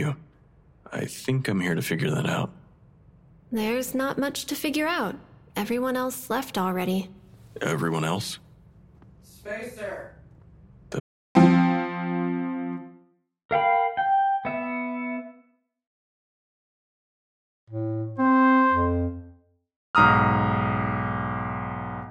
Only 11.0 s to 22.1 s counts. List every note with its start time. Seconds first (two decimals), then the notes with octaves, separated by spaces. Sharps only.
11.35 F3 C4
13.51 A#4 F5 G5 B5
13.97 G5
14.45 B3 E5
17.70 A2
18.18 C4 C5
18.72 F2
19.95 B1 G#2 A#5 D#6 F6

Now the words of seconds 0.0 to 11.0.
you. I think I'm here to figure that out. There's not much to figure out. Everyone else left already. Everyone else? Spacer! The